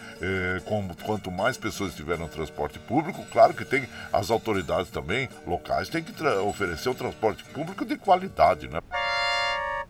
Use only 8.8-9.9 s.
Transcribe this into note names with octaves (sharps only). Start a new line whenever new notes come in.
C#5 D5 F5 A#5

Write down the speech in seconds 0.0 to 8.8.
É, como, quanto mais pessoas estiverem no transporte público, claro que tem as autoridades também locais têm que oferecer um transporte público de qualidade, né?